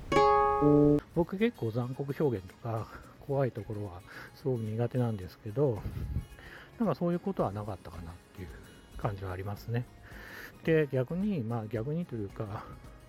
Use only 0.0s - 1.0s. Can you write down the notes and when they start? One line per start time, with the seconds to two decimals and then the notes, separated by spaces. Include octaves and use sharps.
0.12 G#4 C#5
0.62 D3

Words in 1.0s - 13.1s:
僕結構残酷表現とか怖いところはすごく苦手なんですけどなんかそういうことはなかったかなっていう感じはありますね。で逆にまあ逆にというか